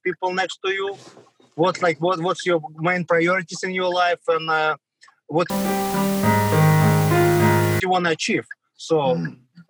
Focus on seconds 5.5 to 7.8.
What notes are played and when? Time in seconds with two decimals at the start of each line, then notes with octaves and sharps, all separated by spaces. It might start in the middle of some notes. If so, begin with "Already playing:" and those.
Already playing: G3 C4
5.65 G4
5.94 G3
6.23 G#2
6.52 D#3
6.82 G#2
7.11 F4
7.40 G#2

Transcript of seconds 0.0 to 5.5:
people next to you, what like what what's your main priorities in your life, and uh, what